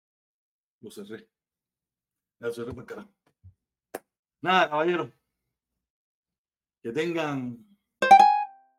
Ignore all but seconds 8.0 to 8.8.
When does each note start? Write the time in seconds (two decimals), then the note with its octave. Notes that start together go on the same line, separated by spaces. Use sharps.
8.02 C5
8.11 G5
8.19 G#5